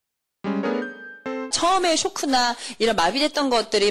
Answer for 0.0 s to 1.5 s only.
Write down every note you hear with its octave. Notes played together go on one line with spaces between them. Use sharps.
G3 G#3 C#4
A3 B3 D4 G#4 A#4 C#5
G6
C4 A4 C5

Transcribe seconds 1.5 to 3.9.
처음에 쇼크나 이런 마비됐던 것들이